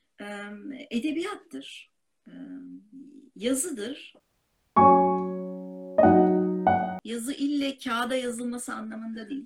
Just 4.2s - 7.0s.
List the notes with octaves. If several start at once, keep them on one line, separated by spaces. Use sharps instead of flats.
F#3 C#4 G#5 C#6
D#5
F#3 D#4 F#5
F#5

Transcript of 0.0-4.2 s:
E, edebiyattır. E, yazıdır.